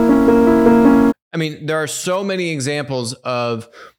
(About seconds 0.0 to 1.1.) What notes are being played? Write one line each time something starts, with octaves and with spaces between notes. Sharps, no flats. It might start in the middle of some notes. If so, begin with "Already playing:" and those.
Already playing: A#3 E4
C#4
A#3
E4
A#3
C#4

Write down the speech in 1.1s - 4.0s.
I mean, there are so many examples of